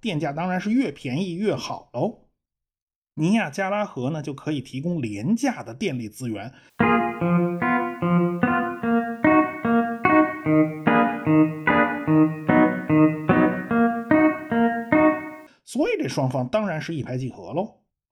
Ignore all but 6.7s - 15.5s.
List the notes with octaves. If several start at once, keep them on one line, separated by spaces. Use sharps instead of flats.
A#3 F4 G#4
F3
B3 F4
F3
B3 F4
A#3
D#4 F#4
A#3
D#4 F#4
D#3
A#3 D4 G#4 B4
D#3
A#3 D4 G#4 B4
D#3
F#3 B3 D#4
D#3
F#3 B3 D#4
A#3
D#4 F#4
A#3
D#4 F#4